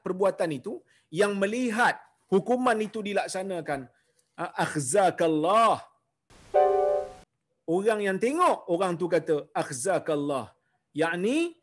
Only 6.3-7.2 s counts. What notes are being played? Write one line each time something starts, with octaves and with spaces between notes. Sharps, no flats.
G4 G#4 C5 D5 F#5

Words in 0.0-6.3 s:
perbuatan itu yang melihat hukuman itu dilaksanakan akhzakallah.